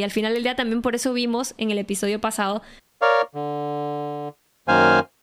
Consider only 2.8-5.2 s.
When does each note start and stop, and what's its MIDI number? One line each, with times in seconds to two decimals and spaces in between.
3.02 3.22 70
3.02 3.22 73
3.02 3.22 74
3.02 3.22 77
3.35 4.29 50
4.68 5.00 42
4.68 5.00 51
4.68 5.00 58
4.68 5.00 72
4.68 5.00 77
4.68 5.00 80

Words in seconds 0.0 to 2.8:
Y al final del día también por eso vimos en el episodio pasado